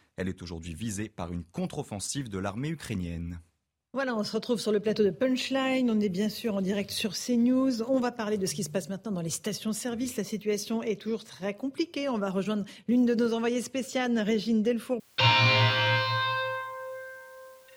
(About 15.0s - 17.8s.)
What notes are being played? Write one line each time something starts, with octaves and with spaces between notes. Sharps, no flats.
C5 A#5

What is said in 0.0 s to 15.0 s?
Elle est aujourd'hui visée par une contre-offensive de l'armée ukrainienne. Voilà, on se retrouve sur le plateau de Punchline. On est bien sûr en direct sur CNews. On va parler de ce qui se passe maintenant dans les stations-service. La situation est toujours très compliquée. On va rejoindre l'une de nos envoyées spéciales, Régine Delfour.